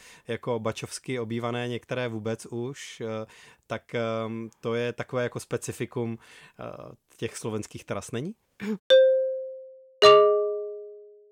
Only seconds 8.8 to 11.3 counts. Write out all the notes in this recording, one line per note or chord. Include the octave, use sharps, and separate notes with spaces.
C5
G#4 D#5 D6 F7